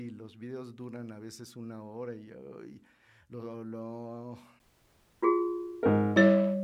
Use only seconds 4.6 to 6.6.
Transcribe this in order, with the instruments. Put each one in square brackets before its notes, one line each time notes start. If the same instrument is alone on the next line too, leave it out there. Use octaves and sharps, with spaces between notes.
[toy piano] F4 F#4 G#4
[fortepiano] G#2 A#4
[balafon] G3 C#5 [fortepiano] E4